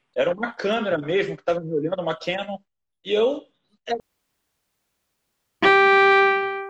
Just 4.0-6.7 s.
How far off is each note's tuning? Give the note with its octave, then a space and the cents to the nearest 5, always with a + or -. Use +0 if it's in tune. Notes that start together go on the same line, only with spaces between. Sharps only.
G4 +0